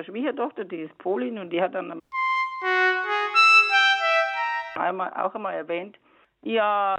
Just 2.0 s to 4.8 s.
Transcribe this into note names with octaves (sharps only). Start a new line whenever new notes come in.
C6
F#4
G#4
E6
G5
E5
A#5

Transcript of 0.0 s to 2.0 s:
meine Schwiegertochter, die ist Polin und die hat dann